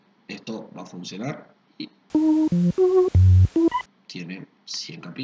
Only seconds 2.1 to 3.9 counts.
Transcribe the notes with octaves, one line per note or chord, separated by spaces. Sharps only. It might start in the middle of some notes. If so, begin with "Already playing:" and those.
D#4
F3
F#4
F#2
E4
B5